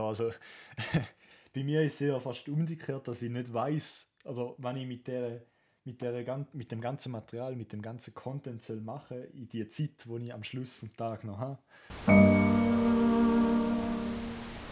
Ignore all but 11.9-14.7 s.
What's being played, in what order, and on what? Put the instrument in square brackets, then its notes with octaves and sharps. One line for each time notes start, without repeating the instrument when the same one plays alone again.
[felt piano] G2 D#5 C#7 [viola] A#3